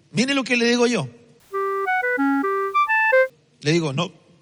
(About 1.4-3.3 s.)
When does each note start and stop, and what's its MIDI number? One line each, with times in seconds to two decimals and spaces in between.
1.53 1.83 67
1.86 1.98 78
2.03 2.13 71
2.18 2.39 61
2.43 2.68 67
2.74 2.83 86
2.89 3.12 81
3.12 3.22 72